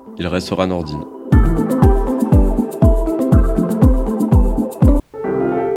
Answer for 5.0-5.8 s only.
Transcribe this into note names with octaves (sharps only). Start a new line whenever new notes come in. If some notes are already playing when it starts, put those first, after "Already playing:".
A4
C2 C3 D#3 G4
F4
A4
G4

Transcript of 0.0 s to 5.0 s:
il restera Nordine.